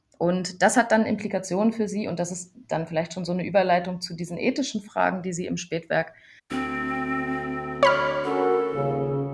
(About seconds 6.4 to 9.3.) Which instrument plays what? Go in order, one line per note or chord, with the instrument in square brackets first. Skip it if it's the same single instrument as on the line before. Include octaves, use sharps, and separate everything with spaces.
[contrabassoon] D2 [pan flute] C4
[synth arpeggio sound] C#5 B5 F6
[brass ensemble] C#4 F#4 A#4 [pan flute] A4
[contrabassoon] D#1 [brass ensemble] C#3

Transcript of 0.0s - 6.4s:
Und das hat dann Implikationen für sie und das ist dann vielleicht schon so eine Überleitung zu diesen ethischen Fragen, die sie im Spätwerk